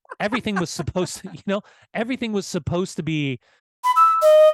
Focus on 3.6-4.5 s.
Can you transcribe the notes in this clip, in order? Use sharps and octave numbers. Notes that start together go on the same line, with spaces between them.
B5
E6
D#5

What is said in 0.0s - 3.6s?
everything was supposed to, you know, everything was supposed to be,